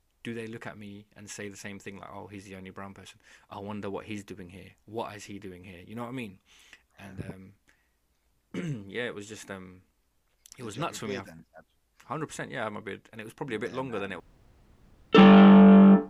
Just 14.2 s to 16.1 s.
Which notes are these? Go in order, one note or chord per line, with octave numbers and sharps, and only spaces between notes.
G3 D4 A4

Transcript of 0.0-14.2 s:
do they look at me and say the same thing like, "Oh, he's the only brown person"? I wonder what he's doing here. What is he doing here? You know what I mean? And um, yeah, it was just um, it was Did nuts for me. beard then, Dad? Hundred percent, yeah, my beard, and it was probably a bit Yeah, longer than it